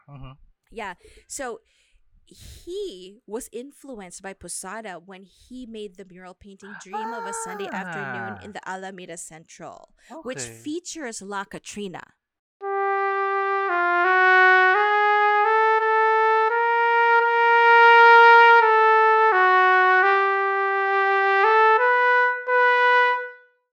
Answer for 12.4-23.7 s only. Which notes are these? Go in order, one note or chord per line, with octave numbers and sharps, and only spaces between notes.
G4
F4
F#4
G#4
A4
A4
A#4
A#4
A4
F#4
G4
A4
B4
B4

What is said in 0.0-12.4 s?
Mhm. Yeah. So he was influenced by Posada when he made the mural painting Dream of a Sunday Afternoon in the Alameda Central, which features La Catrina.